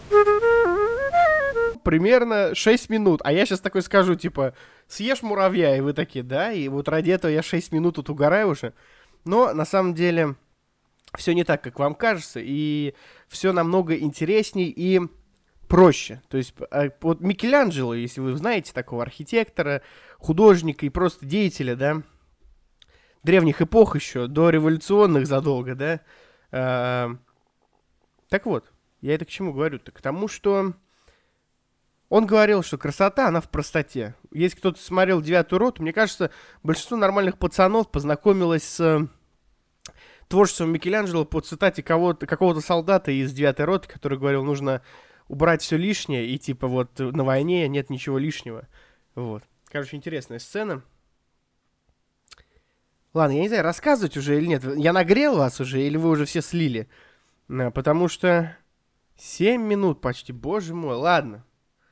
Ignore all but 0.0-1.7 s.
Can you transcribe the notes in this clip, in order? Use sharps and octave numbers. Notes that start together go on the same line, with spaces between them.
G#4
G#4
A#4
F4
G#4
A#4
C#5
F5
D#5
C#5
A#4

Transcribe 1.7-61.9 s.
Примерно 6 минут, а я сейчас такой скажу, типа, съешь муравья, и вы такие, да, и вот ради этого я 6 минут тут угораю уже, но, на самом деле, все не так, как вам кажется, и все намного интересней и проще. То есть а, вот Микеланджело, если вы знаете такого архитектора, художника и просто деятеля, да, древних эпох еще, до революционных задолго, да. А, так вот, я это к чему говорю-то? К тому, что он говорил, что красота, она в простоте. Если кто-то смотрел «Девятую роту», мне кажется, большинство нормальных пацанов познакомилось с творчеством Микеланджело по цитате кого-то, какого-то солдата из девятой роты, который говорил, нужно убрать все лишнее, и типа вот на войне нет ничего лишнего. Вот. Короче, интересная сцена. Ладно, я не знаю, рассказывать уже или нет. Я нагрел вас уже, или вы уже все слили? Потому что 7 минут почти, боже мой. Ладно.